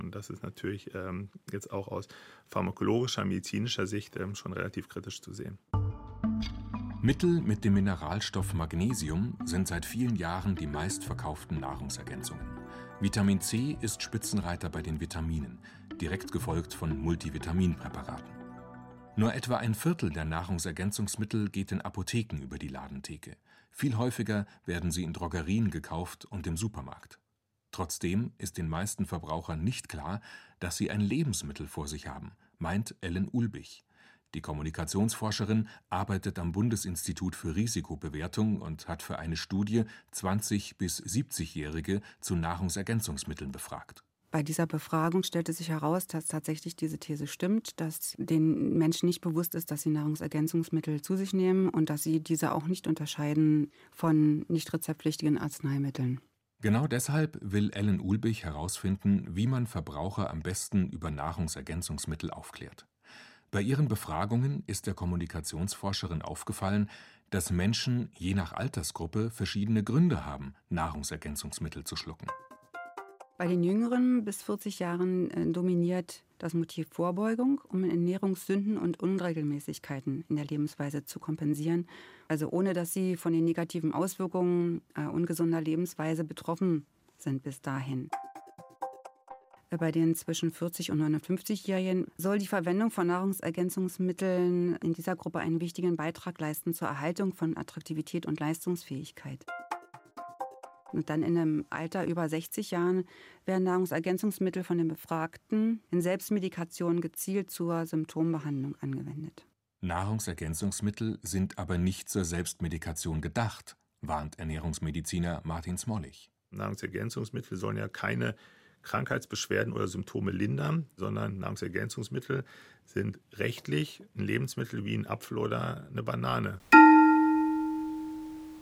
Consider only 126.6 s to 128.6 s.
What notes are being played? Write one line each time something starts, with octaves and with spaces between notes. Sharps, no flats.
D#4 A5 F6 A#6 D#7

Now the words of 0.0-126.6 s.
Und das ist natürlich ähm, jetzt auch aus pharmakologischer, medizinischer Sicht ähm, schon relativ kritisch zu sehen. Mittel mit dem Mineralstoff Magnesium sind seit vielen Jahren die meistverkauften Nahrungsergänzungen. Vitamin C ist Spitzenreiter bei den Vitaminen, direkt gefolgt von Multivitaminpräparaten. Nur etwa ein Viertel der Nahrungsergänzungsmittel geht in Apotheken über die Ladentheke. Viel häufiger werden sie in Drogerien gekauft und im Supermarkt. Trotzdem ist den meisten Verbrauchern nicht klar, dass sie ein Lebensmittel vor sich haben, meint Ellen Ulbich. Die Kommunikationsforscherin arbeitet am Bundesinstitut für Risikobewertung und hat für eine Studie 20 bis 70-Jährige zu Nahrungsergänzungsmitteln befragt. Bei dieser Befragung stellte sich heraus, dass tatsächlich diese These stimmt, dass den Menschen nicht bewusst ist, dass sie Nahrungsergänzungsmittel zu sich nehmen und dass sie diese auch nicht unterscheiden von nicht rezeptpflichtigen Arzneimitteln. Genau deshalb will Ellen Ulbich herausfinden, wie man Verbraucher am besten über Nahrungsergänzungsmittel aufklärt. Bei ihren Befragungen ist der Kommunikationsforscherin aufgefallen, dass Menschen je nach Altersgruppe verschiedene Gründe haben, Nahrungsergänzungsmittel zu schlucken. Bei den Jüngeren bis 40 Jahren äh, dominiert das Motiv Vorbeugung, um Ernährungssünden und Unregelmäßigkeiten in der Lebensweise zu kompensieren, also ohne dass sie von den negativen Auswirkungen äh, ungesunder Lebensweise betroffen sind bis dahin. Bei den zwischen 40 und 59-Jährigen soll die Verwendung von Nahrungsergänzungsmitteln in dieser Gruppe einen wichtigen Beitrag leisten zur Erhaltung von Attraktivität und Leistungsfähigkeit. Und dann in einem Alter über 60 Jahren werden Nahrungsergänzungsmittel von den Befragten in Selbstmedikation gezielt zur Symptombehandlung angewendet. Nahrungsergänzungsmittel sind aber nicht zur Selbstmedikation gedacht, warnt Ernährungsmediziner Martin Smollig. Nahrungsergänzungsmittel sollen ja keine Krankheitsbeschwerden oder Symptome lindern, sondern Nahrungsergänzungsmittel sind rechtlich ein Lebensmittel wie ein Apfel oder eine Banane.